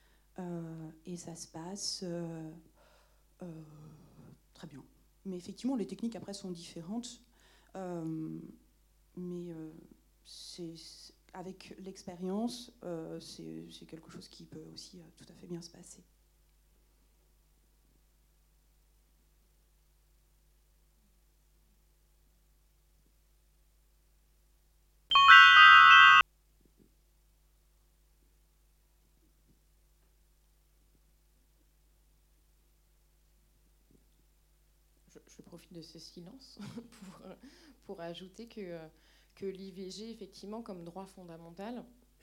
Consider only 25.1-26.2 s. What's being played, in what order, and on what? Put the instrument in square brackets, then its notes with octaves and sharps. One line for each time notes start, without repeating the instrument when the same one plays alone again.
[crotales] C#6 G7
E6 F#6 G6 B6 F7
D#6
E7 G7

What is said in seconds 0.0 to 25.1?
Euh, et ça se passe euh, euh, très bien. Mais effectivement, les techniques après sont différentes. mais c'est avec l'expérience, c'est quelque chose qui peut aussi tout à fait bien se passer.